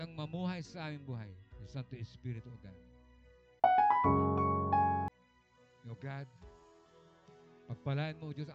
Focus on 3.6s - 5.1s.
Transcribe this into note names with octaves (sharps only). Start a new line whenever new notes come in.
F#5
G#5
B5
F#2 C#3 G#3 C#6
C#6
G#5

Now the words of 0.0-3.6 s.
ang mamuhay sa aming buhay. Yung Santo Espiritu, O God.